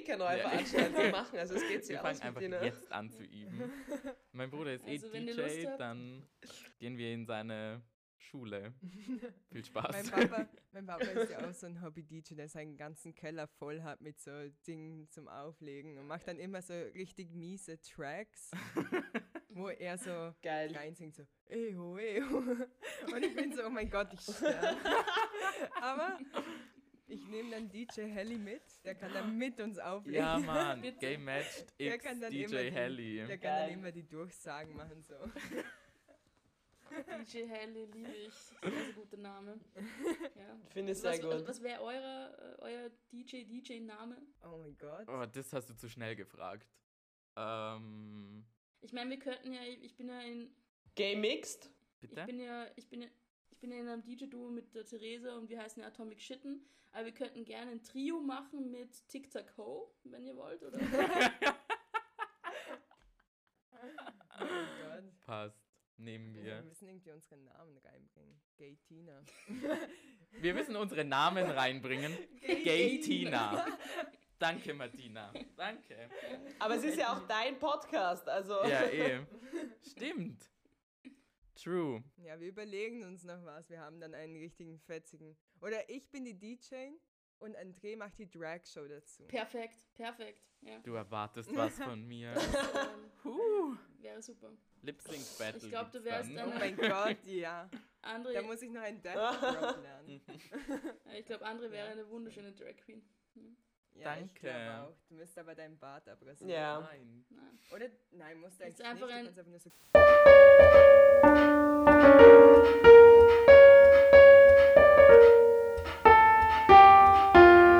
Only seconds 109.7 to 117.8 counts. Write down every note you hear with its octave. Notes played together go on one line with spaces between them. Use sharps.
D5
C#5
D5
C#5
D4
D4
C#4
A#4
A#4
C#5
C#5
D5
C#5
A#4
A4
G4
F4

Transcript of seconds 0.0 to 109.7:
keine neue Ja. Veranstaltung machen, also es geht Wir sich fangen aus einfach mit dir. jetzt an zu üben. Mein Bruder ist Also, eh ihr Lust DJ, dann gehen wir in seine Schule. Viel Mein Spaß. Papa, mein Papa ist ja auch so ein Hobby-DJ, der seinen ganzen Keller voll hat mit so Dingen zum Auflegen und macht dann immer so richtig miese Tracks, wo er so Geil. reinsingt, so eho, eho. Und ich bin so, oh mein Gott, ich sterbe. Aber ich nehme dann DJ Helly mit, der kann dann mit uns auflegen. Ja, Mann. Game Matched Der X kann dann DJ Helly. Der kann dann Geil. immer die Durchsagen machen, so. DJ Helle liebe ich. Sehr, sehr guter Name. Ja. Finde ich was, sehr was, gut. was wäre euer, äh, euer DJ-DJ-Name? Oh mein Gott. Oh, das hast du zu schnell gefragt. Ähm, Ich meine, wir könnten ja, ich bin ja in, Game Mixed? ich bitte? bin ja, ich bin ja, ich bin ja in einem DJ-Duo mit der Theresa und wir heißen ja Atomic Shitten, aber wir könnten gerne ein Trio machen mit Tic Tac Ho, wenn ihr wollt, oder? Oh mein Gott. Passt. Nehmen Wir wir. müssen irgendwie unsere Namen reinbringen. Gay Tina. Wir müssen unsere Namen reinbringen. Gay Tina. Danke, Martina. Danke. Aber es ist ja auch dein Podcast, also. Ja, eh. Stimmt. True. Ja, wir überlegen uns noch was. Wir haben dann einen richtigen fetzigen. Oder ich bin die DJ und André macht die Drag-Show dazu. Perfekt, perfekt. Ja. Du erwartest was von mir. Ähm, Huh. wäre super. Lip Sync Battle. Ich glaub, du wärst dann. Oh mein Gott, ja. André, Da muss ich noch einen Death Drop lernen. ich glaube, André wäre Ja. eine wunderschöne Drag Queen. Ja, ich Danke. glaube auch. Du müsst aber deinen Bart abrasieren. Ja. Nein. Nein, Oder? Nein, musst du Ist eigentlich einfach nicht. Du kannst einfach nur so